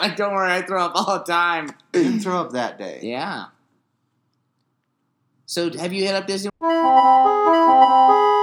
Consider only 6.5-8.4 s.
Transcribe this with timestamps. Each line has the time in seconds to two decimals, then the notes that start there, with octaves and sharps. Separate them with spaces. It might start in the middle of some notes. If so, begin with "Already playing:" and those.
6.62 E4
6.69 B5
6.83 C4
6.96 B5
7.03 C4
7.25 G#4
7.46 E4
7.53 B5
7.67 C4
7.81 B5
7.88 C4
8.08 G#4